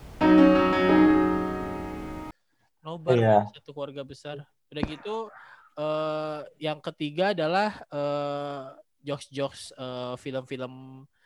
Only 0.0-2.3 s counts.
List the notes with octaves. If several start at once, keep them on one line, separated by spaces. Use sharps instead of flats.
F#3 D#4
C#4
F#3
F#3
D#4 G#4
F#3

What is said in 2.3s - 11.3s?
Nobar Iya. satu keluarga besar. Udah gitu eh yang ketiga adalah eh jokes-jokes eh, film-film